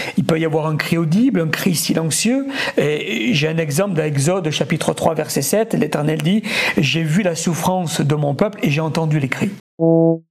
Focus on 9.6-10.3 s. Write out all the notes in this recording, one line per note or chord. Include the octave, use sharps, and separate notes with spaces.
E3